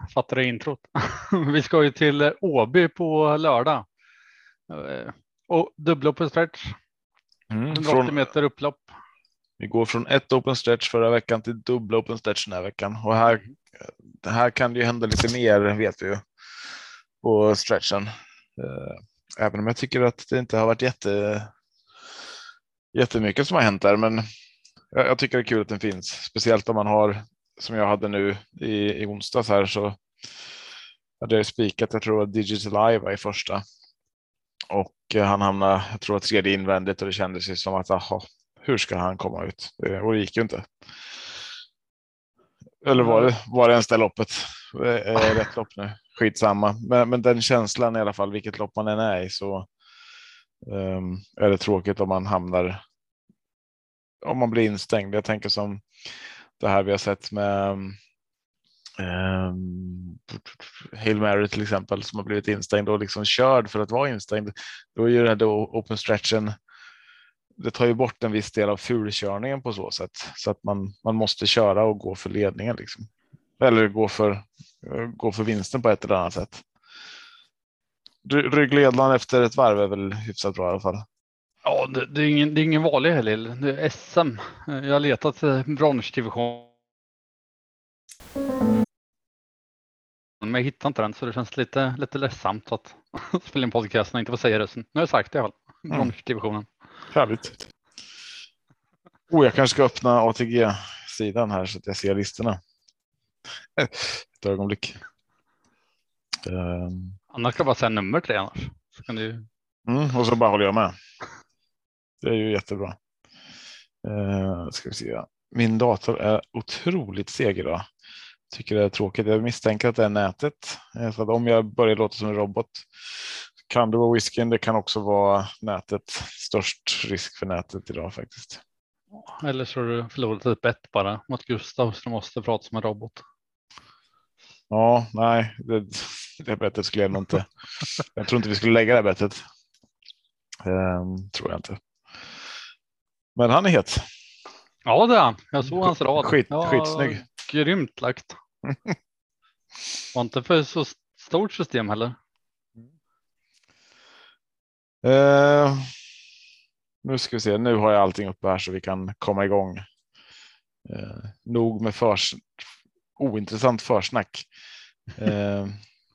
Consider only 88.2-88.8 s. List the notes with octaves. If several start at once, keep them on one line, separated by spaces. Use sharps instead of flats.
C#4
C4
A2 A3 B3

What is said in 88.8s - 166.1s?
Men jag hittar inte den så det känns lite, lite ledsamt att spela in podcasten och inte få säga rösten. Nu har jag sagt det i alla fall. Mm. Bronsdivisionen. Härligt. Oh, jag kanske ska öppna ATG-sidan här så att jag ser listorna. Ett ögonblick. Ehm, Annars ska jag bara säga nummer tre annars. Så kan du... Mm, och så bara håller jag med. Det är ju jättebra. Uh, ska vi se. Min dator är otroligt seg idag. Tycker det är tråkigt. Jag misstänker att det är nätet. Eh, Så att om jag börjar låta som en robot kan det vara whiskyn. Det kan också vara nätet. Störst risk för nätet idag faktiskt. Eller så har du förlorat ett bett bara mot Gustav så du måste prata som en robot. Ja, nej, det, det bettet skulle jag nog inte. Jag tror inte vi skulle lägga det bettet. Ehm, tror jag inte. Men han är het. Ja det är han. Jag såg hans rad. Skit- ja, skitsnygg. Grymt lagt. Var inte för så stort system heller. Eh, nu ska vi se. Nu har jag allting uppe här så vi kan komma igång. Eh, nog med förs ointressant försnack. Eh, eh